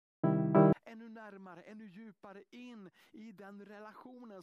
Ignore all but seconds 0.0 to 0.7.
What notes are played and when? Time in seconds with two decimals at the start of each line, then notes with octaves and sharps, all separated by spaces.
0.23 C3 D#3 G3 E4
0.55 D#3 G3 E4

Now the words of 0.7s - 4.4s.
ännu närmare, ännu djupare in i den relationen